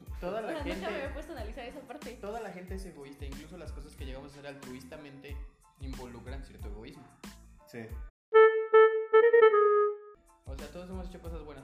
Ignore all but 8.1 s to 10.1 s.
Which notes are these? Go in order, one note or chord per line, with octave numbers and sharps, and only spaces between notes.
A4
A4
A4
A#4
A#4
A4
G#4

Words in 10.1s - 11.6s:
O sea, todos hemos hecho cosas buenas.